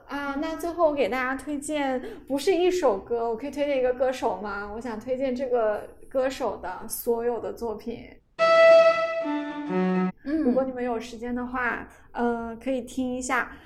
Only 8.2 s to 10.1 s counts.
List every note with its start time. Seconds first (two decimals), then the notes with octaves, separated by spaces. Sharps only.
8.39 E5
9.22 D4
9.68 F#3